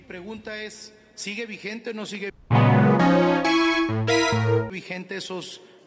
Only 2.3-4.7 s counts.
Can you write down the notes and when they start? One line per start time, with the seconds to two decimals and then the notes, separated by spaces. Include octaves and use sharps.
2.50 A#2 C#3 F#3 G#3 B3
2.99 F3 C#4 D#4
3.44 E4 G#5 C#6
3.89 A2
4.07 E4 A#4 F5 B6 D#7
4.30 A2 A#4